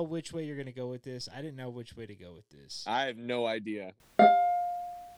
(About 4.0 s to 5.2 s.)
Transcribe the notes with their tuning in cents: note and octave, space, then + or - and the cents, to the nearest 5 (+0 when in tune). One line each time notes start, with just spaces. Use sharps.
F5 +20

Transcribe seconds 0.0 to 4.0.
which way you're gonna go with this. I didn't know which way to go with this. I have no idea.